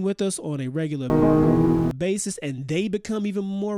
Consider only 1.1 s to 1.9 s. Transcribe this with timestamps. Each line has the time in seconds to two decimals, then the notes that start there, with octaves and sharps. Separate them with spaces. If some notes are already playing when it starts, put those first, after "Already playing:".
Already playing: B2 D#3 G#3
1.22 G#3
1.43 B2 E3
1.64 B2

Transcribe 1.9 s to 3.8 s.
basis and they become even more